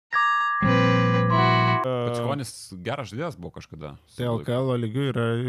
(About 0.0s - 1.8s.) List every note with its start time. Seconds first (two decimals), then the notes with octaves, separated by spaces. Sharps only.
0.13 A#5 D6 G#6 A#6
0.62 A#2 F3 G3 C4 B4
1.31 E4 F#4 C6